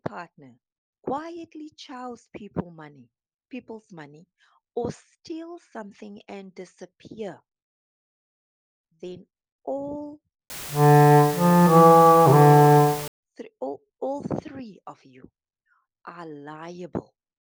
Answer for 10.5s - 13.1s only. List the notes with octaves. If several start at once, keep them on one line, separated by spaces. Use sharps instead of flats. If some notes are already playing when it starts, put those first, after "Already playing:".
D3
F3
E3
C3
D3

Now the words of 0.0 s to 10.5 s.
partner quietly chows people money, people's money, or steals something and disappear. Then all